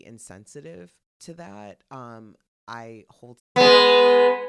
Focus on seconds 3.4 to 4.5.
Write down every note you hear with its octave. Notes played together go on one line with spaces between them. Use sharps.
G#3 B3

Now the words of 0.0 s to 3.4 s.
insensitive to that. Um I hold